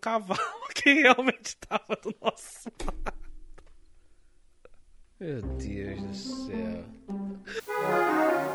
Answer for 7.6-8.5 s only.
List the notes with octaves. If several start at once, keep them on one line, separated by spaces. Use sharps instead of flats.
G#4 B4
D#3 F#3
F4 G#4
F#2 D#4 F#4
C#4 F4
D#3 F#3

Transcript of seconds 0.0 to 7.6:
cavalo que realmente tava do nosso lado. Meu Deus do céu.